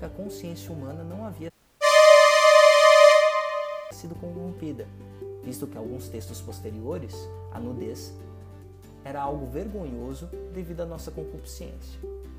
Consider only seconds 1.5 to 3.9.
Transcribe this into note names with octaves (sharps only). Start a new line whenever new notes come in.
D5 D#5 C6